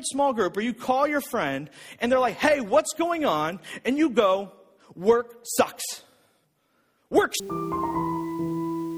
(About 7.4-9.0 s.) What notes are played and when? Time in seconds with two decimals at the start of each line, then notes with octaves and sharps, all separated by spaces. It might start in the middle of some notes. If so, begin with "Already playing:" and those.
Already playing: G3
7.50 E3 D6
7.72 C6
7.83 A#5
7.94 E3 B5
8.39 E3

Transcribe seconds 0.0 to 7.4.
small group or you call your friend and they're like, hey, what's going on? And you go, work sucks. Work